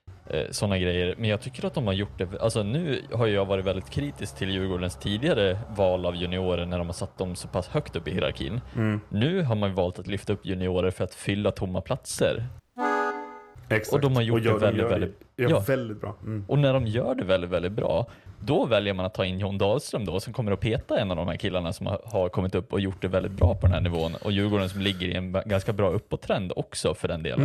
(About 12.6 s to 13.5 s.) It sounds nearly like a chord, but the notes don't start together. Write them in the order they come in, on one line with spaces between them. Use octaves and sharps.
B3 D4 G#4